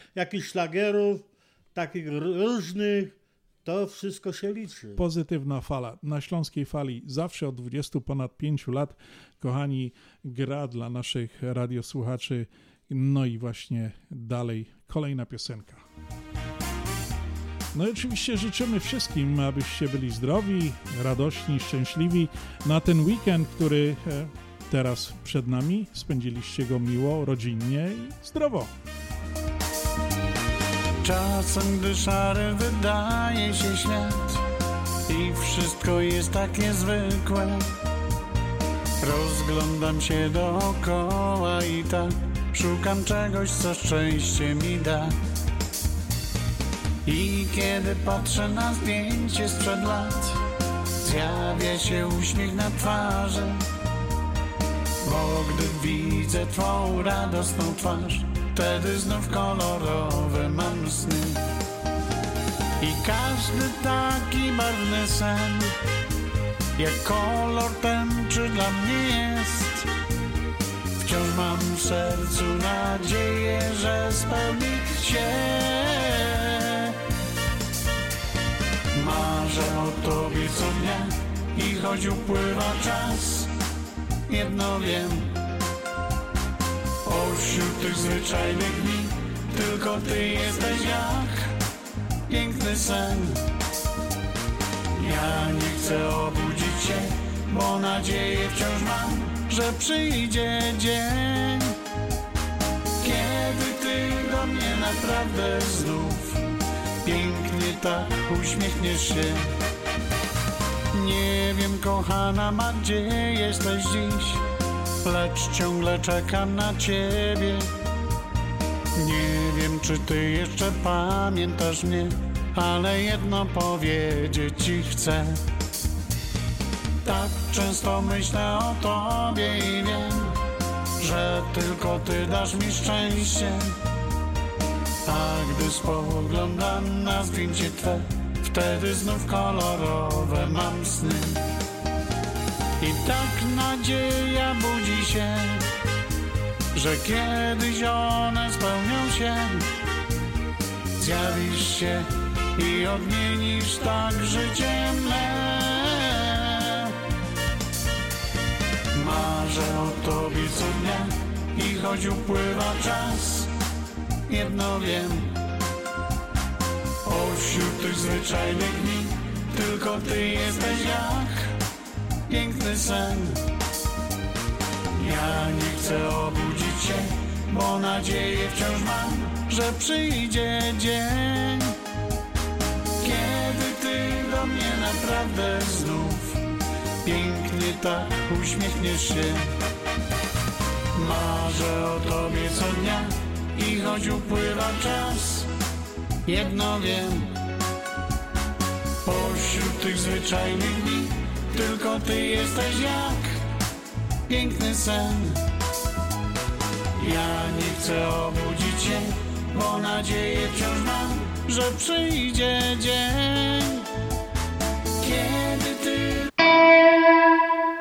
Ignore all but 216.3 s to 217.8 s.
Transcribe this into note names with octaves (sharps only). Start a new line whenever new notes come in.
E4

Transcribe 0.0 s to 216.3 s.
jakichś szlagierów, takich różnych, to wszystko się liczy. Pozytywna fala. Na Śląskiej Fali zawsze od 20 ponad 5 lat, kochani, gra dla naszych radiosłuchaczy. No i właśnie dalej kolejna piosenka. No i oczywiście życzymy wszystkim, abyście byli zdrowi, radośni, szczęśliwi na ten weekend, który e, teraz przed nami. Spędziliście go miło, rodzinnie i zdrowo. Czasem, gdy szary wydaje się świat i wszystko jest tak niezwykłe, rozglądam się dookoła i tak szukam czegoś, co szczęście mi da. I kiedy patrzę na zdjęcie sprzed lat, zjawia się uśmiech na twarzy, bo gdy widzę Twą radosną twarz, wtedy znów kolorowe mam sny. I każdy taki barwny sen, jak kolor tęczy dla mnie jest. Wciąż mam w sercu nadzieję, że spełni się. Marzę o Tobie co dnia i choć upływa czas, jedno wiem, Pośród tych zwyczajnych dni Tylko Ty jesteś jak piękny sen. Ja nie chcę obudzić się Bo nadzieję wciąż mam Że przyjdzie dzień Kiedy Ty do mnie naprawdę znów Pięknie tak uśmiechniesz się Nie wiem kochana ma gdzie jesteś dziś lecz ciągle czekam na ciebie. Nie wiem, czy ty jeszcze pamiętasz mnie, ale jedno powiedzieć ci chcę. Tak często myślę o tobie i wiem, że tylko ty dasz mi szczęście. A gdy spoglądam na zdjęcie twe, wtedy znów kolorowe mam sny. I tak nadzieja budzi się, że kiedyś one spełnią się. Zjawisz się i odmienisz tak życie me. Marzę o tobie co dnia i choć upływa czas, jedno wiem. Pośród tych zwyczajnych dni tylko ty jesteś jak piękny sen. Ja nie chcę obudzić się, bo nadzieję wciąż mam, że przyjdzie dzień, kiedy ty do mnie naprawdę znów pięknie tak uśmiechniesz się. Marzę o tobie co dnia i choć upływa czas, jedno wiem. Pośród tych zwyczajnych dni tylko ty jesteś jak piękny sen. Ja nie chcę obudzić się, bo nadzieję wciąż mam, że przyjdzie dzień, kiedy ty